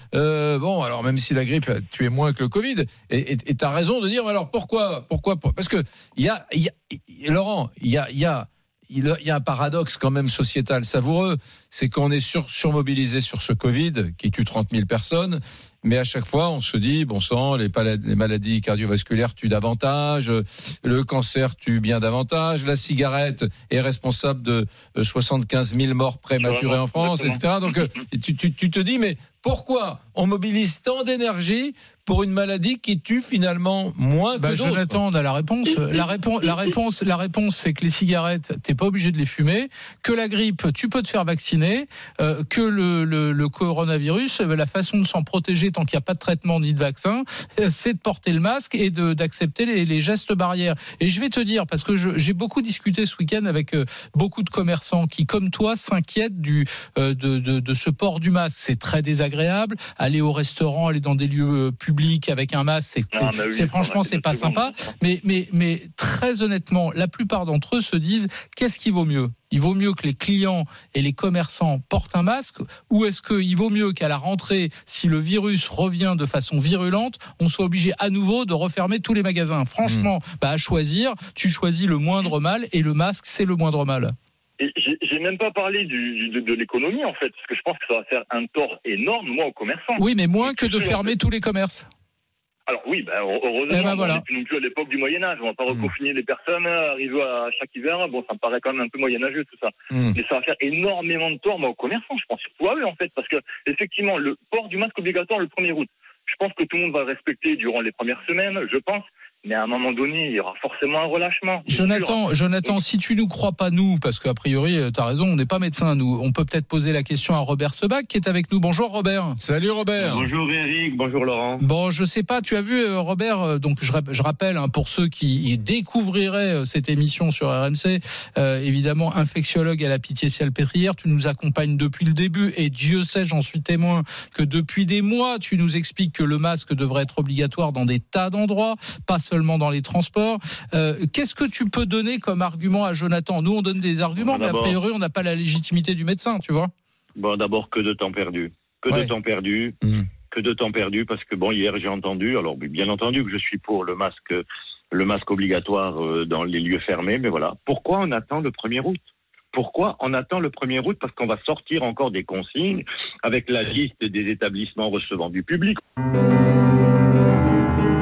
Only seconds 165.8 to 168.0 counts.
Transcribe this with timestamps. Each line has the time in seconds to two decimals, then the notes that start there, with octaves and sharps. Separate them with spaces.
165.97 C3
166.13 G3 B3
166.30 C3
166.46 G3 B3
166.63 C3
166.79 G3 B3
166.95 C3
167.12 G3 B3
167.28 D#2
167.44 D#3 G#3
167.60 D#2
167.76 D#3 G#3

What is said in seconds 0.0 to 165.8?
Euh, bon, alors même si la grippe a tué moins que le Covid, et tu as raison de dire, alors pourquoi, pourquoi, Parce que il y a, il y a- Laurent, il y a, il y a il y a un paradoxe quand même sociétal savoureux, c'est qu'on est sur, surmobilisé sur ce Covid qui tue 30 000 personnes, mais à chaque fois on se dit, bon sang, les, maladies cardiovasculaires tuent davantage, le cancer tue bien davantage, la cigarette est responsable de euh, 75 000 morts prématurées en France, etc. Donc euh, tu, tu, tu te dis, mais pourquoi on mobilise tant d'énergie pour une maladie qui tue finalement moins Bah, que d'autres Jonathan, on a la réponse. La réponse, la réponse, la réponse, c'est que les cigarettes, t'es pas obligé de les fumer. Que la grippe, tu peux te faire vacciner. euh, que le, le, le coronavirus, euh, la façon de s'en protéger tant qu'il n'y a pas de traitement ni de vaccin, euh, c'est de porter le masque et d'accepter les, les gestes barrières. Et je vais te dire, parce que j'ai beaucoup discuté ce week-end avec euh, beaucoup de commerçants qui, comme toi, s'inquiètent du euh, de, de, de ce port du masque. C'est très désagréable. Aller au restaurant, aller dans des lieux publics avec un masque, c'est Non, mais oui, franchement c'est pas sympa. Mais mais mais très honnêtement, la plupart d'entre eux se disent qu'est-ce qui vaut mieux? Il vaut mieux que les clients et les commerçants portent un masque ou est-ce qu'il vaut mieux qu'à la rentrée, si le virus revient de façon virulente, on soit obligé à nouveau de refermer tous les magasins? Franchement, bah, à choisir, tu choisis le moindre mal et le masque, c'est le moindre mal. Et j'ai même pas parlé du, de, de l'économie en fait, parce que je pense que ça va faire un tort énorme, moi, aux commerçants. Oui, mais moins que de fermer tous les commerces. Alors oui, ben, heureusement, Eh ben, on voilà. n'est plus non plus à l'époque du Moyen Âge. On va pas Mm. reconfiner les personnes, euh, arriver à chaque hiver. Bon, ça me paraît quand même un peu moyenâgeux tout ça. Mm. Mais ça va faire énormément de tort moi, aux commerçants, je pense surtout à eux en fait, parce que effectivement, le port du masque obligatoire le 1er août, je pense que tout le monde va le respecter durant les premières semaines, je pense. Mais à un moment donné, il y aura forcément un relâchement. sûr. Jonathan, Jonathan, si tu nous crois pas nous, parce qu'a priori, tu as raison, on n'est pas médecin nous, on peut peut-être poser la question à Robert Sebag qui est avec nous. Bonjour Robert. Salut Robert. Bonjour Eric, bonjour Laurent. Bon, je sais pas, tu as vu euh, Robert, euh, donc je, rap- je rappelle hein, pour ceux qui découvriraient euh, cette émission sur RMC, euh, évidemment infectiologue à la pitié salpêtrière, tu nous accompagnes depuis le début et Dieu sait, j'en suis témoin, que depuis des mois, tu nous expliques que le masque devrait être obligatoire dans des tas d'endroits, pas seulement dans les transports. Euh, Qu'est-ce que tu peux donner comme argument à Jonathan? Nous, on donne des arguments, Bon, mais a priori, on n'a pas la légitimité du médecin, tu vois Bon, d'abord, que de temps perdu. Que Ouais. de temps perdu. Mm. Que de temps perdu, parce que bon, hier, j'ai entendu, alors bien entendu que je suis pour le masque, le masque obligatoire euh, dans les lieux fermés, mais voilà. Pourquoi on attend le 1er août? Pourquoi on attend le 1er août? Parce qu'on va sortir encore des consignes avec la liste des établissements recevant du public.